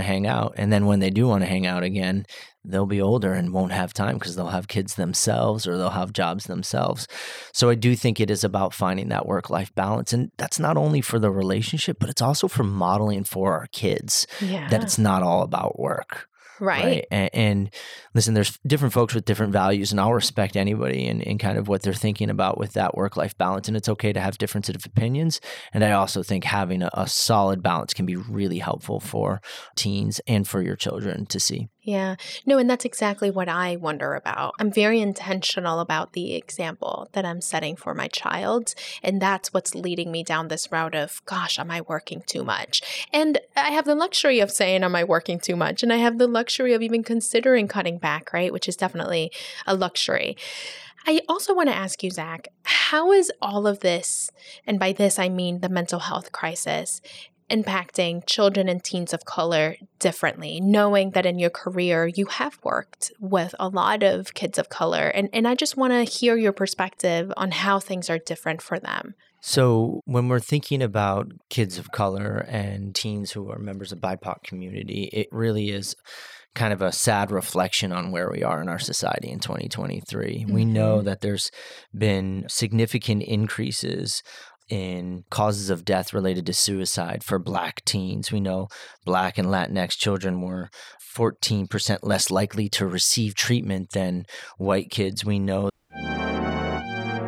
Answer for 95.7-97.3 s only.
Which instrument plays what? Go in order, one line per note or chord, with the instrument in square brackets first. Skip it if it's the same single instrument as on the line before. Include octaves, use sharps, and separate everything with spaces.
[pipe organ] D#2 D#3 F#3 A3 C4 G5
F#5
A2 F#3 A#3 G5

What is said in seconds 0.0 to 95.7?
to hang out. And then when they do want to hang out again, they'll be older and won't have time because they'll have kids themselves or they'll have jobs themselves. So I do think it is about finding that work life balance. And that's not only for the relationship, but it's also for modeling for our kids yeah. that it's not all about work. Right. right? And, and, listen, there's different folks with different values, and I'll respect anybody and, kind of what they're thinking about with that work life balance. And it's okay to have different of opinions. And I also think having a, a solid balance can be really helpful for teens and for your children to see. Yeah. No, and that's exactly what I wonder about. I'm very intentional about the example that I'm setting for my child. And that's what's leading me down this route of, gosh, am I working too much? And I have the luxury of saying, am I working too much? And I have the luxury of even considering cutting back, right? Which is definitely a luxury. I also want to ask you, Zach, how is all of this, and by this I mean the mental health crisis, impacting children and teens of color differently, knowing that in your career you have worked with a lot of kids of color. And, and I just want to hear your perspective on how things are different for them. So, when we're thinking about kids of color and teens who are members of BIPOC community, it really is kind of a sad reflection on where we are in our society in 2023. Mm-hmm. We know that there's been significant increases in causes of death related to suicide for black teens. We know black and Latinx children were 14% less likely to receive treatment than white kids. We know